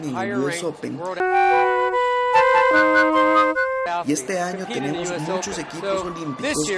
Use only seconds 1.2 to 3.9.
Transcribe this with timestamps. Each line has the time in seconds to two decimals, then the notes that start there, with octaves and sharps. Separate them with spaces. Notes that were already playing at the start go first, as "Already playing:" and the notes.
Already playing: F#4
1.31 G5
1.51 B4
1.92 B4
2.32 C5 A5
2.53 A5
2.74 D#4 F#6
2.94 F#6
3.14 C5 C6
3.35 D#6
3.56 C5 F#6